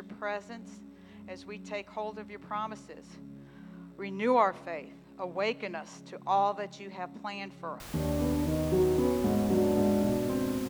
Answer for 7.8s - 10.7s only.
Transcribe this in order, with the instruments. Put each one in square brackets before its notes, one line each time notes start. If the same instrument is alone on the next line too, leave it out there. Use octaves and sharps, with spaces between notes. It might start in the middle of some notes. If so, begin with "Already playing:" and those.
[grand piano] D#2 [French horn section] D4
[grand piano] B3
[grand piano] D#3 [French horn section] D#4
[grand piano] F#3
[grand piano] B3 [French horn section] C#4
[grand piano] G#2
[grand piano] F#3 [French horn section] D4
[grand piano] G#2
B2
C4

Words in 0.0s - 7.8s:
presence as we take hold of your promises. Renew our faith, awaken us to all that you have planned for